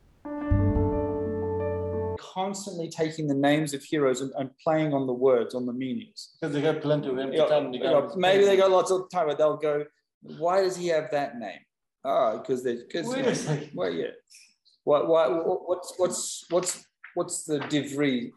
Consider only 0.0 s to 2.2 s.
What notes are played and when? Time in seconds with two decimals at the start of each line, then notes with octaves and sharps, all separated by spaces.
0.25 D4
0.41 D4
0.51 G2
0.59 A3
0.75 F#2 A4
0.92 D5
1.09 A4
1.26 A3
1.42 A4
1.60 D5
1.76 D5
1.93 A3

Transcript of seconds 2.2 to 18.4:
constantly taking the names of heroes and, and playing on the words, on the meanings. Because they got plenty of empty time. you know, maybe they got lots of time, but they'll go, "Why does he have that name?" Oh, because they're because Wait a second. well, yeah. Why, why, what's what's what's what's the Dibri?